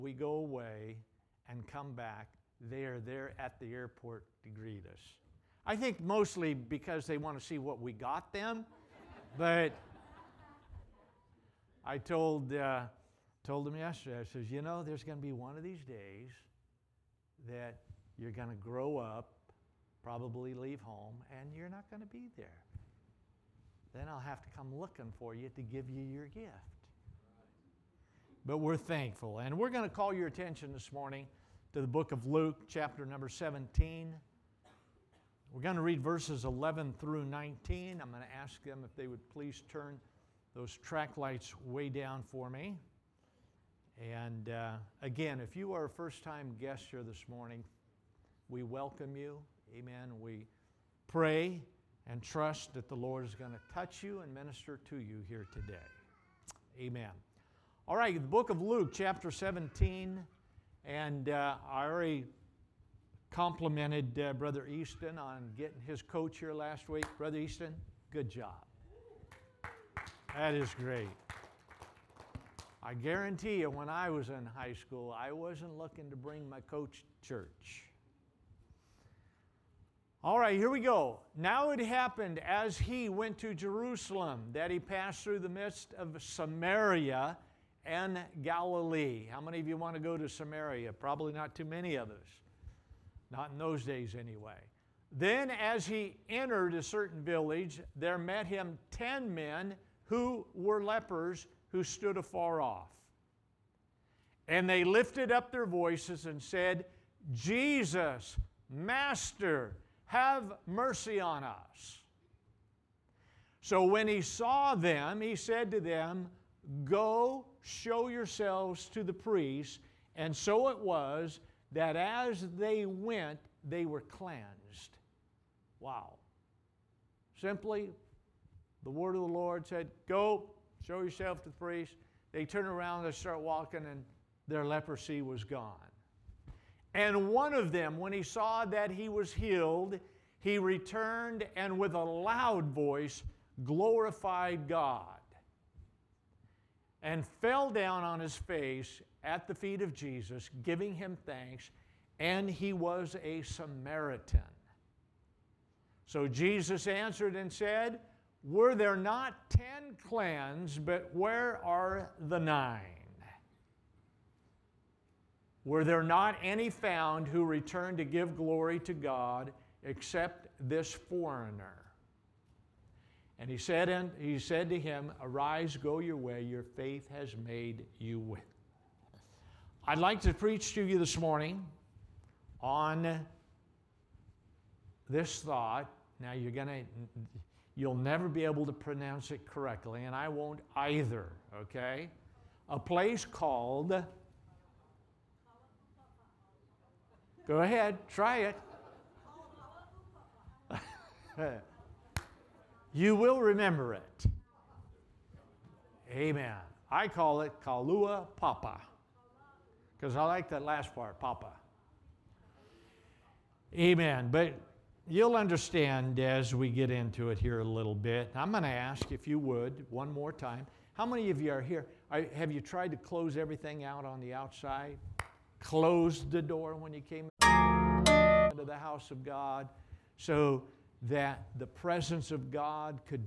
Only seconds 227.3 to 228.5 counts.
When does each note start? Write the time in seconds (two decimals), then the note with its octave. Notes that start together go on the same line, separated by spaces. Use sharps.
227.41 D2 F3 G#4 A#4 D6
228.06 D4 D#5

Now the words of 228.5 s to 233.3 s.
into the house of God so that the presence of God could